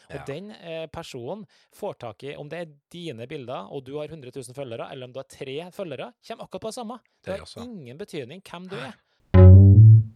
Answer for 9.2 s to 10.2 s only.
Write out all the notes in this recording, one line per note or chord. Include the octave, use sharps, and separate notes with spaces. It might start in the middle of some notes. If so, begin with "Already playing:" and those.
F#2
G2
A2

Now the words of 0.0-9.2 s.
Og Ja. den eh, personen får tak i om det er dine bilder, og du har 100 000 følgere, eller om du har tre følgere, kommer akkurat på det samme. Det, Det har ingen betydning hvem du er.